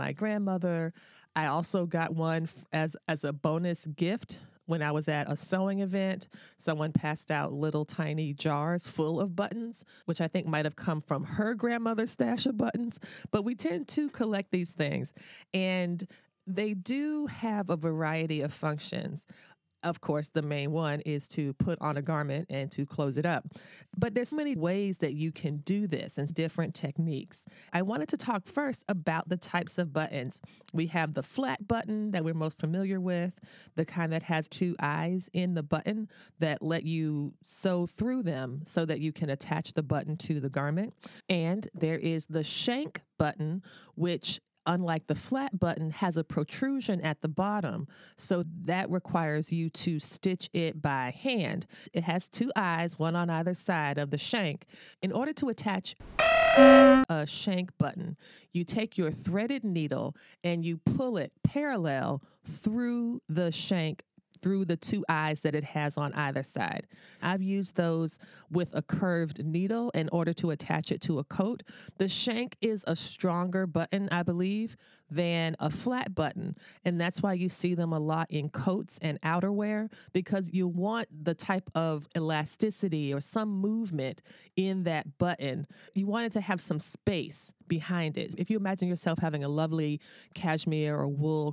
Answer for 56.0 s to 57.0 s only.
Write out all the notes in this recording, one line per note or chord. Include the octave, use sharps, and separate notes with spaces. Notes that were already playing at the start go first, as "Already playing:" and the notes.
D#5 E5
C4 C#5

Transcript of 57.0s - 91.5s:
a shank button, you take your threaded needle and you pull it parallel through the shank through the two eyes that it has on either side. I've used those with a curved needle in order to attach it to a coat. The shank is a stronger button, I believe, than a flat button. And that's why you see them a lot in coats and outerwear because you want the type of elasticity or some movement in that button. You want it to have some space behind it. If you imagine yourself having a lovely cashmere or wool